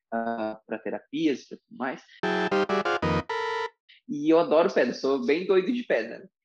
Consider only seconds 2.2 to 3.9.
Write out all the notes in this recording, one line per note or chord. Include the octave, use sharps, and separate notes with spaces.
F#3 E4 G#4 G5 A5
G3 D#4 G4 C5 F5
G3 F#4 G#4 D5 E5
F4 G#4 C5 D5 F5 F#5
F2 D#3 A#3 B4 D#5
A4 A#4 B5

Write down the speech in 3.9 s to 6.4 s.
E eu adoro pedra, sou bem doido de pedra.